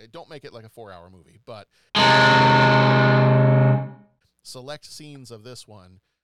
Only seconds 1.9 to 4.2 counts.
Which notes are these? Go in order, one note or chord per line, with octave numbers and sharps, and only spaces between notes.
C3 G#3